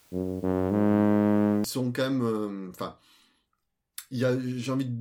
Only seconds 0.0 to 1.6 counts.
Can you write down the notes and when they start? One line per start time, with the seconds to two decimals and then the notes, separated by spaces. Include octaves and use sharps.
0.12 F#2
0.42 F#2
0.71 G#2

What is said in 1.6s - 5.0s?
sont quand même, euh, enfin, il y a, j'ai envie de